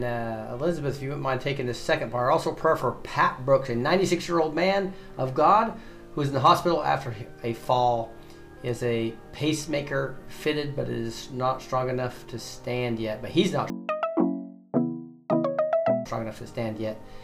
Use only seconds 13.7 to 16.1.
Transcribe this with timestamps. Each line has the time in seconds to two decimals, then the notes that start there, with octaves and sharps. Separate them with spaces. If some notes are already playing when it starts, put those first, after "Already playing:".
Already playing: F#3 A#3 C#4 E4
13.89 D#5
14.03 E5
14.17 F#3 A#3 C#4 E4
14.74 C#3 E3 B3 E4
15.30 C#3 E3 B3 E4 D#5
15.44 C#5
15.59 D#5
15.73 E5
15.86 B2 G#3 B3 E5